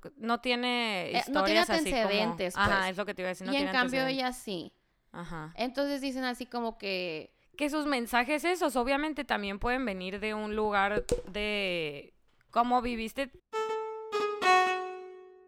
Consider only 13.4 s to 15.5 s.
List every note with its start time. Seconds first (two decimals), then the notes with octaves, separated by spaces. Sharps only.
13.53 A4
14.12 G#4
14.42 F#4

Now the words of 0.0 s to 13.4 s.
no tiene Eh, no tiene historias así como... antecedentes, Ajá, pues. es lo que te iba a decir. No y en tiene cambio antecedentes. ella sí. Ajá. Entonces dicen así como que. Que sus mensajes esos obviamente también pueden venir de un lugar de... Como viviste...